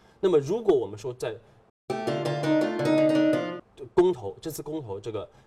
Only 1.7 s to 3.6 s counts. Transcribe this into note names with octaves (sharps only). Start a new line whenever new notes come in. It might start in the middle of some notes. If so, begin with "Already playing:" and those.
A3 G4
D3 F4
D3 F4
D4 D#4
A3 F4
D3
D#4
D3
D#4
D4
F3 F4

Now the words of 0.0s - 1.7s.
那么，如果我们说在